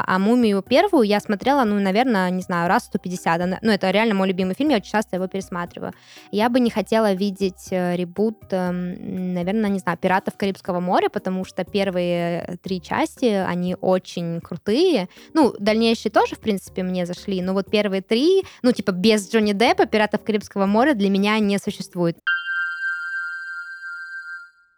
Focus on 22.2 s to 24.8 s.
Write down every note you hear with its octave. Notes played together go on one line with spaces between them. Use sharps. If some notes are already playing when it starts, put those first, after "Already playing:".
F6 G6